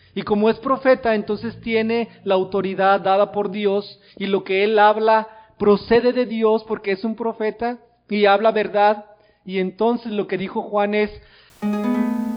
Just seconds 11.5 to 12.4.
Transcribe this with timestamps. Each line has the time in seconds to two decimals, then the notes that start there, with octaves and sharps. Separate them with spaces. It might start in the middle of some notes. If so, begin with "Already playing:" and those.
11.62 G#3
11.73 G#4
11.83 B3
11.94 A3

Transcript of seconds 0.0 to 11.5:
Y como es profeta, entonces tiene la autoridad dada por Dios y lo que él habla procede de Dios porque es un profeta y habla verdad. Y entonces lo que dijo Juan es,